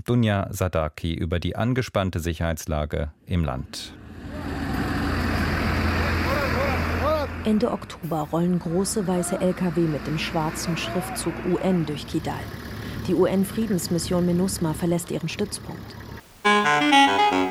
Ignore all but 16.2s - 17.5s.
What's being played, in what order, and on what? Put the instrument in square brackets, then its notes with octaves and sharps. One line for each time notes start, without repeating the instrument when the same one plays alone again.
[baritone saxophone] G#3
D3
D4
C#4
G2
G#4
F#2